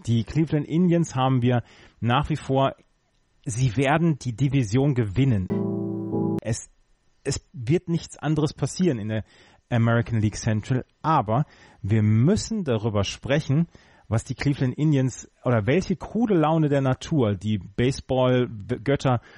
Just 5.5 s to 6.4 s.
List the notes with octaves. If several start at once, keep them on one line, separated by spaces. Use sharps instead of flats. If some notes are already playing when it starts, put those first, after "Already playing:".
Already playing: A2 E3 G3
A2 E3 G3